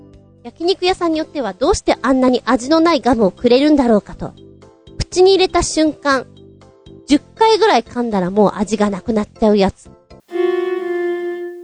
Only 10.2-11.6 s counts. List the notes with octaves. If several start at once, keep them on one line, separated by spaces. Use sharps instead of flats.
F4 F#4
F4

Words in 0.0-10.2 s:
焼肉屋さんによってはどうしてあんなに味のないガムをくれるんだろうかと。口に入れた瞬間、10回ぐらい噛んだらもう味がなくなっちゃうやつ。